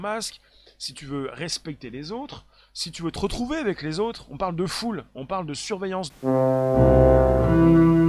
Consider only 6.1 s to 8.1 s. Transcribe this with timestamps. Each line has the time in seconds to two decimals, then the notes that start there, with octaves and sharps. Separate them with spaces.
6.25 C3
6.73 C2 B2
7.41 E3